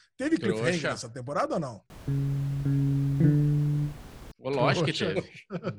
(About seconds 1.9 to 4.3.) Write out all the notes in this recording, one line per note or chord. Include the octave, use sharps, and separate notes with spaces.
C#3
C#3
E3
D3